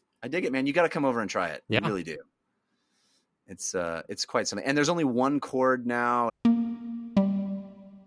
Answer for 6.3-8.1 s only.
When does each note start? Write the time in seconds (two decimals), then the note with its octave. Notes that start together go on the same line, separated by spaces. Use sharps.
6.45 A#3
7.17 G3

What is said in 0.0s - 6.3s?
I dig it, man. You got to come over and try it. Yeah. You really do. It's uh, it's quite something. And there's only one cord now.